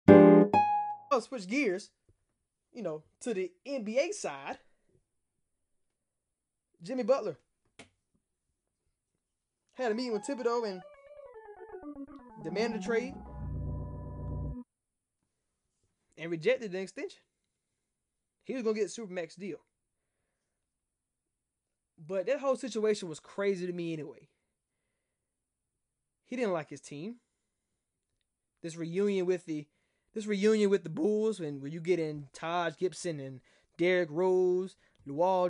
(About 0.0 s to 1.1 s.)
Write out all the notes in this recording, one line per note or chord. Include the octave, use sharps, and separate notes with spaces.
F3 G#3 D4 G4 B4
G#5